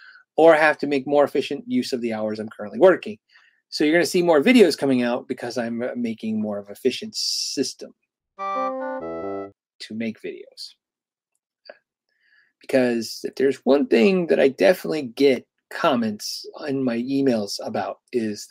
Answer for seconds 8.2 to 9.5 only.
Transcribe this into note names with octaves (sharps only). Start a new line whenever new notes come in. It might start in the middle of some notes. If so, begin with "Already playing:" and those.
G3 G4 D6
C4
D4
E2 E5
G2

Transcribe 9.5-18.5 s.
to make videos. Because if there's one thing that I definitely get comments in my emails about is